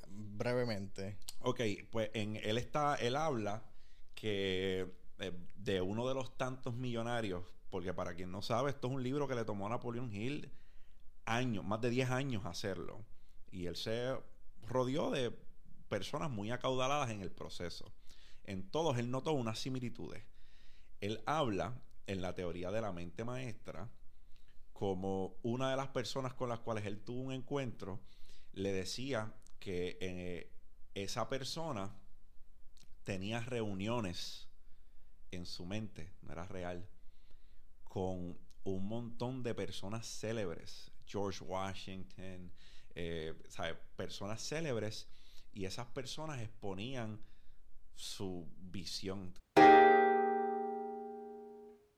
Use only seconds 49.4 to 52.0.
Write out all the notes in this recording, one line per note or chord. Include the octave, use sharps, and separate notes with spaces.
A#3 D#4 G4 G#4 C5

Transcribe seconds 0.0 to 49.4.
Brevemente. Ok, pues en él está, él habla que eh, de uno de los tantos millonarios, porque para quien no sabe, esto es un libro que le tomó a Napoleón Hill años, más de 10 años hacerlo. Y él se rodeó de personas muy acaudaladas en el proceso. En todos él notó unas similitudes. Él habla en la teoría de la mente maestra como una de las personas con las cuales él tuvo un encuentro le decía que eh, esa persona tenía reuniones en su mente, no era real, con un montón de personas célebres, George Washington, eh, personas célebres, y esas personas exponían su visión.